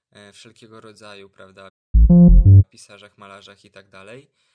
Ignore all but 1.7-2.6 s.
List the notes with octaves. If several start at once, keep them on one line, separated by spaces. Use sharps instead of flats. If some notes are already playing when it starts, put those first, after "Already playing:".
A1
F3
F1
G2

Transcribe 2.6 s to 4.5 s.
Pisarzach, malarzach i tak dalej,